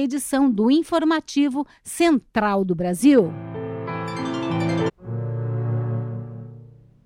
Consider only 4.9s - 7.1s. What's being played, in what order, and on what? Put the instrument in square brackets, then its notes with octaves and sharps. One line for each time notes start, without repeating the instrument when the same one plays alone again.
[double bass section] A#2 D3 F#3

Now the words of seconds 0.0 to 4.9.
edição do Informativo Central do Brasil.